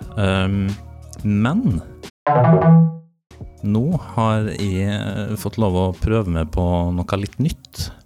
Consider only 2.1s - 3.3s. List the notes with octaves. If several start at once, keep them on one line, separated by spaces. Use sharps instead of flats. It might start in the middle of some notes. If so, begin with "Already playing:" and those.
D3
B2
E3
F#2
E3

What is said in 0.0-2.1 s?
Um, men